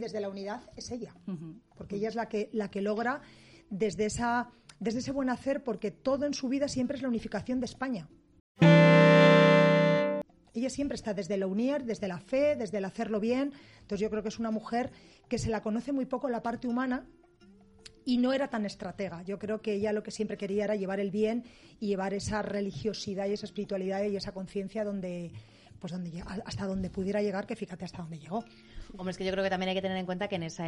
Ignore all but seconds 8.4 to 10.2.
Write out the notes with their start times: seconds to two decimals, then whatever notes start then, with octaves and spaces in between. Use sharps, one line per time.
8.62 E3 G3 C4 D4 A#4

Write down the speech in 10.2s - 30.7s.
Ella siempre está desde la unir, desde la fe, desde el hacerlo bien. Entonces yo creo que es una mujer que se la conoce muy poco la parte humana y no era tan estratega. Yo creo que ella lo que siempre quería era llevar el bien y llevar esa religiosidad y esa espiritualidad y esa conciencia donde pues donde hasta donde pudiera llegar, que fíjate hasta dónde llegó. Hombre, es que yo creo que también hay que tener en cuenta que en esa